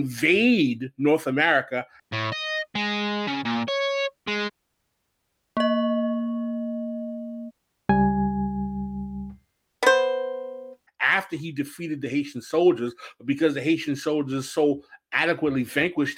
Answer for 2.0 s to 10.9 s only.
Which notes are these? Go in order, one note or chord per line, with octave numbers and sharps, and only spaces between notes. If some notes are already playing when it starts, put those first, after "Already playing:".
A2
D#5
G#3
C#3
A#2
C#5
G#3
A#3 D#5
C#2 G3 G#5
B3 C5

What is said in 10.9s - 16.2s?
after he defeated the Haitian soldiers. But because the Haitian soldiers so adequately vanquished